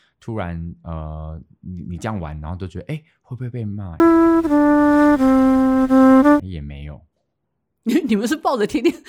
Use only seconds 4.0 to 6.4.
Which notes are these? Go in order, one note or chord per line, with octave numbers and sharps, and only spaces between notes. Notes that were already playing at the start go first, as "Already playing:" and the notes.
Already playing: E4
E4
D4
C4
C4
D4